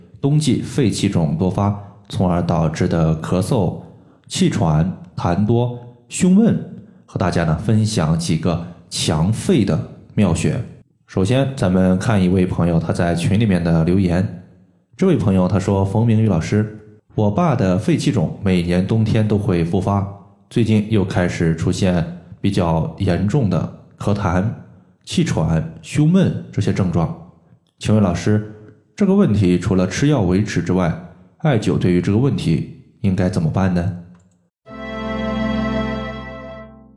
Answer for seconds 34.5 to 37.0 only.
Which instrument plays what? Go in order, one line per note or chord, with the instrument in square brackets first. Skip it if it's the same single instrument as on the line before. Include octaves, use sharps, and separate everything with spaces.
[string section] C2 A3 C4 E5